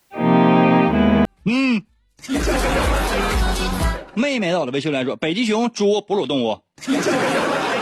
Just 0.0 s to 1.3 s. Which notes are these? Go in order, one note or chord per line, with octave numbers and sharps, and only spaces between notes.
C3 F3 A#3 D#4 G4
D#2 D#3 G#3 B3 E4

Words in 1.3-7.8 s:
嗯。妹妹到了，微信来说：“北极熊，猪，哺乳动物。”